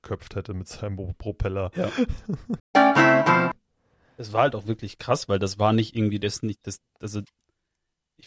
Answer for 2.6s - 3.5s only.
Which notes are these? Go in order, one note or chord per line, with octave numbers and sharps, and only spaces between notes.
A3 C#4 D5 G5
C#3 A3 C4 E4 E5
B2 F3 C4 C5